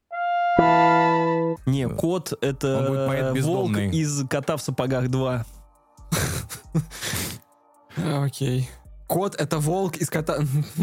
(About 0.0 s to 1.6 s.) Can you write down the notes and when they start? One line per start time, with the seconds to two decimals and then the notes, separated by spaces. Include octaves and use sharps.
0.14 F5
0.58 E3 A5 B5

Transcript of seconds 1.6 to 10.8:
Не, кот это Он будет поэт волк из кота в сапогах 2. Окей. Кот— это волк из кота.